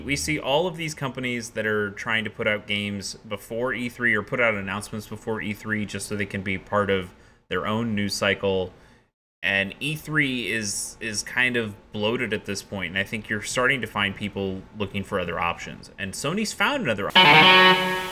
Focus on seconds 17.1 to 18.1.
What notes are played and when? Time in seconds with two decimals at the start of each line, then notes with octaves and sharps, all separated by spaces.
17.16 F#3
17.25 D3
17.34 D#3
17.42 F#3